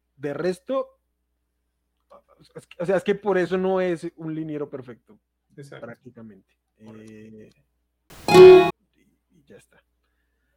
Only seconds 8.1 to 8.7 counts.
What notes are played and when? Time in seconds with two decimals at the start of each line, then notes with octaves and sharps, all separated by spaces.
8.28 G#5
8.31 F5
8.34 F#4
8.37 E4